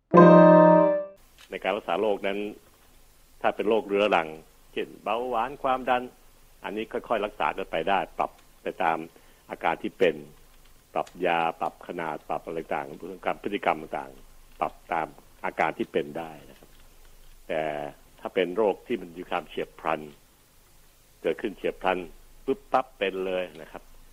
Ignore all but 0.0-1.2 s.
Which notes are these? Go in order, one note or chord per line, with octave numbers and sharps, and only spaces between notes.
F3 G3 D#4 C5 D5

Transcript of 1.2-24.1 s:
ในการรักษาโรคนั้นถ้าเป็นโรคเรื้อรังเช่นเบาหวานความดันอันนี้ค่อยๆ รักษากันไปได้ ปรับไปตามอาการที่เป็นปรับยาปรับขนาดปรับอะไรต่างพฤติกรรมพฤติกรรมต่างๆปรับตามอาการที่เป็นได้นะครับแต่ถ้าเป็นโรคที่มันมีความเฉียบพลันเกิดขึ้นเฉียบพลันปุ๊บปั๊บเป็นเลยนะครับ